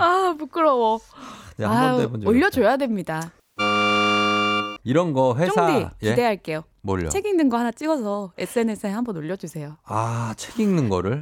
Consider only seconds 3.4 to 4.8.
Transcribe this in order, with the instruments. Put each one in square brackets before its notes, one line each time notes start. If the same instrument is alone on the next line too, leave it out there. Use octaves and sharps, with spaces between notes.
[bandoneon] G#2 D6 F6